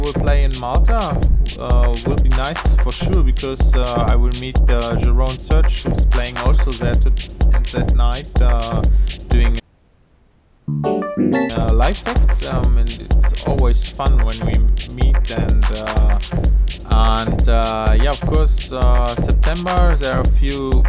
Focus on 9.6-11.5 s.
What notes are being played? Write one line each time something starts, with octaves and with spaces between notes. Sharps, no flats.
D2
F#3 G3 A3 D4 F#4
D5
G2 B2 D#3 F3
C3 A#3 C#4 A5 B6